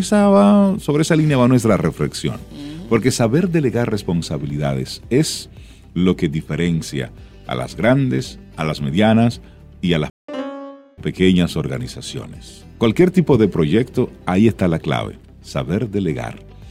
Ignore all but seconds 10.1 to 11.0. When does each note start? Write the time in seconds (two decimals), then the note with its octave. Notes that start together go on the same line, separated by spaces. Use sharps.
10.28 D4
10.33 C4
10.38 C#4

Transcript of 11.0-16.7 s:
pequeñas organizaciones. Cualquier tipo de proyecto, ahí está la clave, saber delegar.